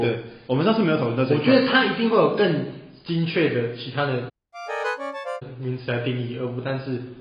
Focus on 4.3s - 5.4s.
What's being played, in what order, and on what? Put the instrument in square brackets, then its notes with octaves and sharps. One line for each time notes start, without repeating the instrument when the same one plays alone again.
[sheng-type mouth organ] F5 D6
A4 A#4 D5 D#5 G5 G#5
A4 B4 G#5 C6 D#6 F#6
C#4 C#5 D5
C#5 A5
C5 D5 F5